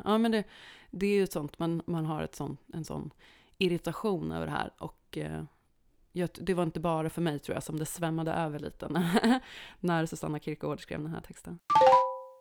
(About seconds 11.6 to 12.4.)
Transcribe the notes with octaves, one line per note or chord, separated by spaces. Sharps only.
D6
A5
C5
G5
B5